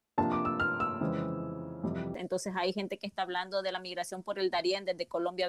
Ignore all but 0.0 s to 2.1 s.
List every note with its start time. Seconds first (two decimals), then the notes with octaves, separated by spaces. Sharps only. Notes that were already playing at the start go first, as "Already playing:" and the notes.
0.18 C3 F3 A#3 D4 A5
0.32 D6
0.45 E6
0.60 F6
0.80 E6
1.01 F2 C#3 E3 G#3 C4
1.83 F2 C3 E3 G3